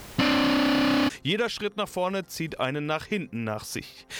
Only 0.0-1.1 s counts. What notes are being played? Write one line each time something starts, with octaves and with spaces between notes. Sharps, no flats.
C4 D4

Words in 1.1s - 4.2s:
Jeder Schritt nach vorne zieht einen nach hinten nach sich.